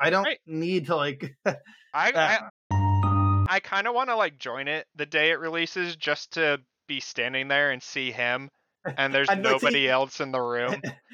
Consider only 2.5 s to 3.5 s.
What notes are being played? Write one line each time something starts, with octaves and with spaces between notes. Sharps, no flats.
G2 A#5
G2 D#6